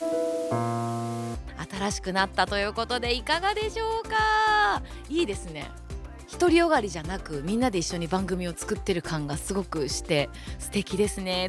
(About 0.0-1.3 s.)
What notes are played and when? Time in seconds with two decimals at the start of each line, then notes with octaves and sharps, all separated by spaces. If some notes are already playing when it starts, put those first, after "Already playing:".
Already playing: D#4 E4 B4
0.12 B4
0.32 B4
0.51 A#2